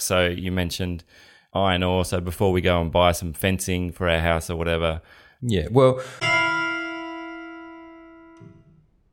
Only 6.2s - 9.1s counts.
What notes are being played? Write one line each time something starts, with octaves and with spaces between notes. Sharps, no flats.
E4 F5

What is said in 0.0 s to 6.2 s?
So you mentioned iron ore. So before we go and buy some fencing for our house or whatever, yeah. Well,